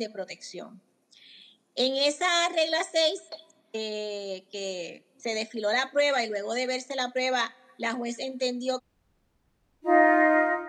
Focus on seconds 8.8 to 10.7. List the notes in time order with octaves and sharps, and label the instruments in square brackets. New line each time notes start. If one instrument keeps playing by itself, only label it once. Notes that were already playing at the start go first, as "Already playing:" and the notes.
[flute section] D#4 F4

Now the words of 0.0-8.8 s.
de protección. En esa regla 6, eh, que se desfiló la prueba y luego de verse la prueba, la juez entendió